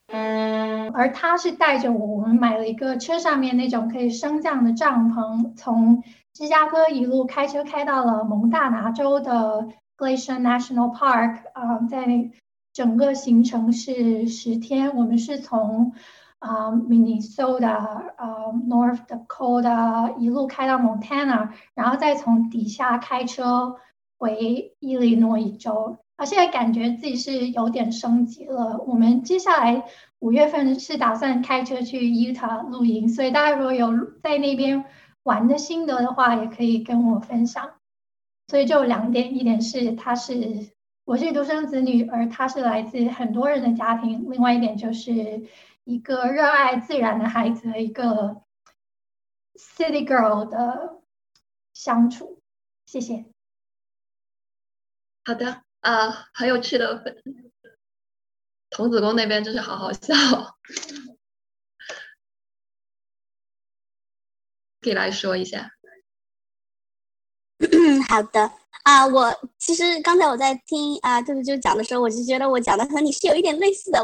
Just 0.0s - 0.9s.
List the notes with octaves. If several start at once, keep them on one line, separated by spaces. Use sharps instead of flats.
A3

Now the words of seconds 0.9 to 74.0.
而他是带着我，我们买了一个车上面那种可以升降的帐篷，从。芝加哥一路开车开到了蒙大拿州的 Glacier National Park，啊，在 整个行程是十天。我们是从 啊 Minnesota、啊 North Dakota 一路开到 Montana，然后再从底下开车 回伊利诺伊州。啊，现在感觉自己是有点升级了。我们接下来 五月份是打算开车去 Utah 露营，所以大家如果有 在那边。玩的心得的话，也可以跟我分享。所以就两点，一点是他是我是独生子女，而他是来自很多人的家庭；另外一点就是一个热爱自然的孩子，一个 city girl 的 相处。谢谢。好的，啊，很有趣的童子功那边就是好好笑。可以来说一下。好的啊，我其实刚才我在听啊，就是就讲的时候，我就觉得我讲的和你是有一点类似的。